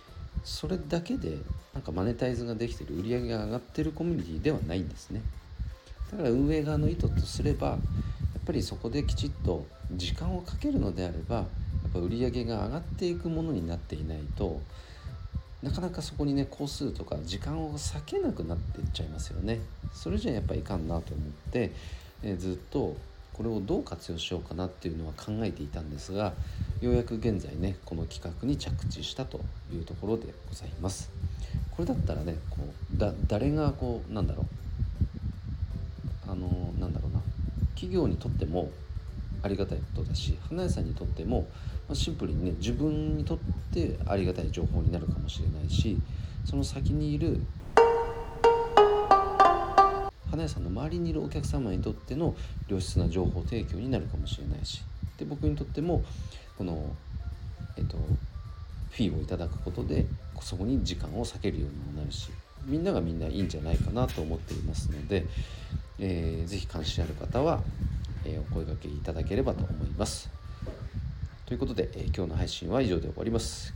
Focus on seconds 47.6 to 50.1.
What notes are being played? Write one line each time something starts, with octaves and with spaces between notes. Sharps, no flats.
A#4
A#4
G#4
G4
G4
F4
G4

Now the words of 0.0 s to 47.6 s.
それだけでなんかマネタイズができてる売り上げが上がってるコミュニティではないんですね。だから運営側の意図とすればっぱりそこできちっと時間をかけるのであればやっぱ売り上げが上がっていくものになっていないとなかなかそこにね工数とか時間を割けなくなっていっちゃいますよね。それじゃやっぱいかんなと思って、え、ずっとこれをどう活用しようかなっていうのは考えていたんですがようやく現在ねこの企画に着地したというところでございます。これだったらねこうだ誰がこうなんだろう企業にとってもありがたいことだし花屋さんにとってもまシンプルにね自分にとってありがたい情報になるかもしれないしその先にいる